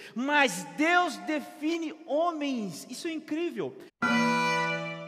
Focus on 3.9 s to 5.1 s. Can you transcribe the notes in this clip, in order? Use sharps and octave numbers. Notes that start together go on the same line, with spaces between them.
E3 A#3 B4 D5